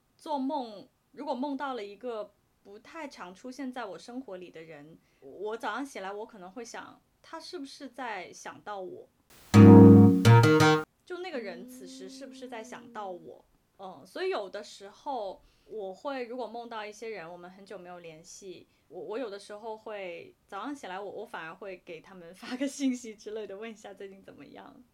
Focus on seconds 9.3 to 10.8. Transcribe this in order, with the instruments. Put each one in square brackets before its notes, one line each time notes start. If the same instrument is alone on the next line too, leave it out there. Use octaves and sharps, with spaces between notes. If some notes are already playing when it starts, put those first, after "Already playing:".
[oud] G#2 [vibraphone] F#3 C#4 F4 A#4
[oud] A#2
D#3
D#3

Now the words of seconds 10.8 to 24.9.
就那个人此时是不是在想到我。嗯，所以有的时候我会，如果梦到一些人，我们很久没有联系，我我有的时候会早上起来我，我我反而会给他们 发个信息之类的，问一下最近怎么样。